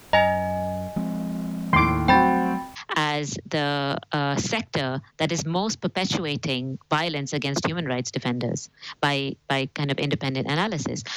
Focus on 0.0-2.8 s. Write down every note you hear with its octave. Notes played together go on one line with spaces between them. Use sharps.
F#2 D#5 G#5 A#5
F3 G#3 C4
D#2 A2 C6 D6
F#3 G3 A3 C4 F#4 G5 B5 A6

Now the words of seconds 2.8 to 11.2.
as the uh, sector that is most perpetuating violence against human rights defenders by, by kind of independent analysis.